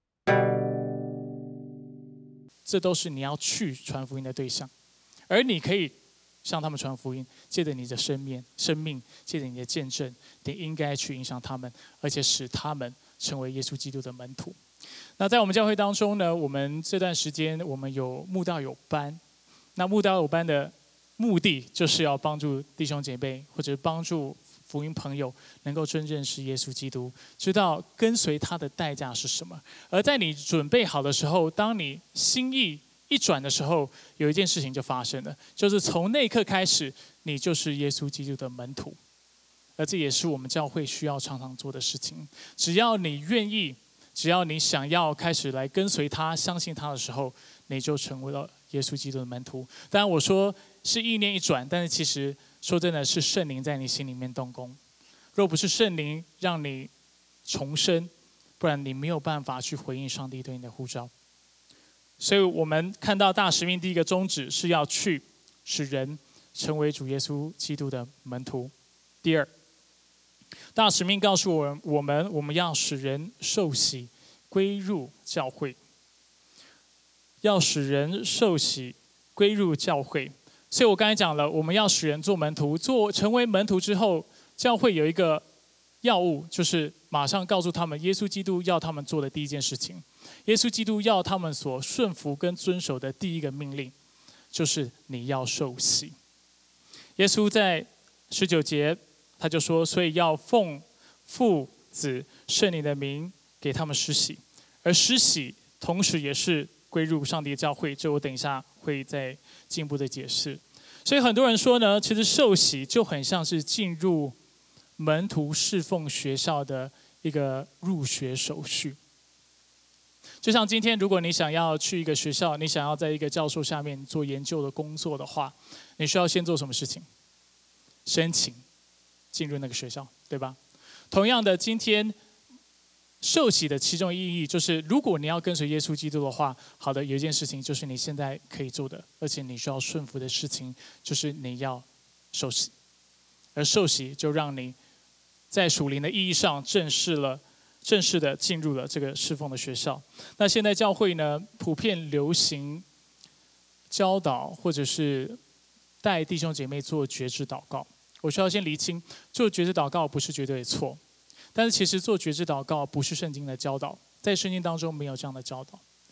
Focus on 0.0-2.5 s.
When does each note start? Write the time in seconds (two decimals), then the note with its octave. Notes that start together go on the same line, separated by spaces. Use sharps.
0.27 B2 D3 G3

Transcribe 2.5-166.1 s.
这都是你要去传福音的对象。而你可以向他们传福音，借着你的生命、生命，借着你的见证，你应该去影响他们，而且使他们成为耶稣基督的门徒。那在我们教会当中呢，我们这段时间我们有慕道有班，那慕道友班的目的就是要帮助弟兄姐妹，或者帮助福音朋友，能够真认识耶稣基督，知道跟随他的代价是什么。而在你准备好的时候，当你心意一转的时候，有一件事情就发生了，就是从那一刻开始，你就是耶稣基督的门徒。而这也是我们教会需要常常做的事情。只要你愿意，只要你想要开始来跟随他、相信他的时候，你就成为了耶稣基督的门徒。当然，我说是意念一转，但是其实说真的是圣灵在你心里面动工。若不是圣灵让你重生，不然你没有办法去回应上帝对你的呼召。所以我们看到大使命第一个宗旨是要去使人成为主耶稣基督的门徒。第二。大使命告诉我们我们，我们要使人受洗归入教会，要使人受洗归入教会。所以我刚才讲了，我们要使人做门徒，做成为门徒之后，教会有一个要务，就是马上告诉他们，耶稣基督要他们做的第一件事情，耶稣基督要他们所顺服跟遵守的第一个命令，就是你要受洗。耶稣在十九节。他就说，所以要奉父子圣灵的名给他们施洗，而施洗同时也是归入上帝的教会。这我等一下会再进一步的解释。所以很多人说呢，其实受洗就很像是进入门徒侍奉学校的一个入学手续。就像今天，如果你想要去一个学校，你想要在一个教授下面做研究的工作的话，你需要先做什么事情？申请。进入那个学校，对吧？同样的，今天受洗的其中意义就是，如果你要跟随耶稣基督的话，好的，有一件事情就是你现在可以做的，而且你需要顺服的事情，就是你要受洗。而受洗就让你在属灵的意义上正视了，正式的进入了这个侍奉的学校。那现在教会呢，普遍流行教导或者是带弟兄姐妹做觉知祷告。我需要先厘清，做觉知祷告不是绝对错，但是其实做觉知祷告不是圣经的教导，在圣经当中没有这样的教导。